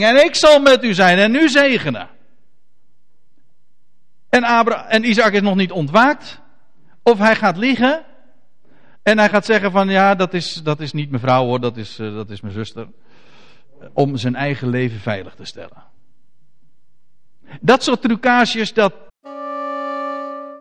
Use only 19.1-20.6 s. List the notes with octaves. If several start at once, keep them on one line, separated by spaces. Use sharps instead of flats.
C#4 D5